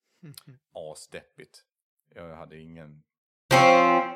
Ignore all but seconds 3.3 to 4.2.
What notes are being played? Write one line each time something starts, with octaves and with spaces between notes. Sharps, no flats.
F3 C4 C#4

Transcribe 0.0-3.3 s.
asdeppigt. Jag hade ingen